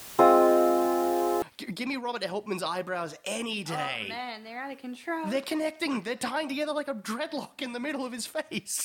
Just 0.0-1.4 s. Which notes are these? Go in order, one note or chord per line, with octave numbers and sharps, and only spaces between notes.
G#3 C4 F4 D#6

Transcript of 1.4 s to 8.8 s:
Give me Robert Helpmann's eyebrows any day. Oh man, they're out of control. They're connecting. They're tying together like a dreadlock in the middle of his face.